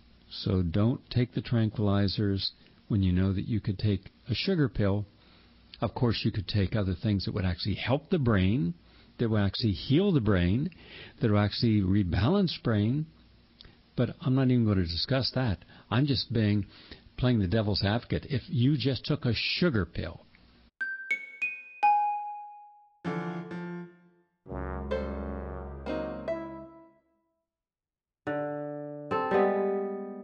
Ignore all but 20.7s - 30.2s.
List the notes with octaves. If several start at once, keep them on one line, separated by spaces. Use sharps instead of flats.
G6
C#7
D#7
G#5
D3 E3 F3
F3
C#2 F#2
F#2 G3 A4 C5
F#3 A#3 C4 D#4
E4 E5
D3
C4 A4
G3 G#3 B3